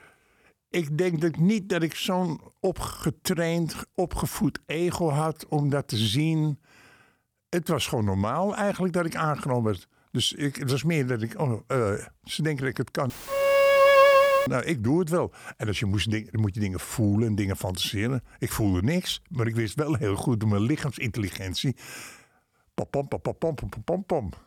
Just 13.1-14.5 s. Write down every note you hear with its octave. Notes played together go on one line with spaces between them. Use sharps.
C#5